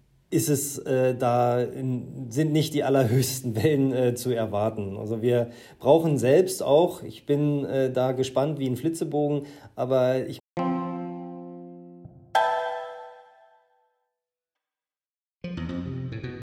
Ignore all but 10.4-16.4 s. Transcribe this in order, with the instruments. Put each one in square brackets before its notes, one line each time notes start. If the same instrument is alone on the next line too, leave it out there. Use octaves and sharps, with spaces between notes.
[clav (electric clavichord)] F3 C4
[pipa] B4 E5 G5 A5
[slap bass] F3
E2
F2
C3
A2
B2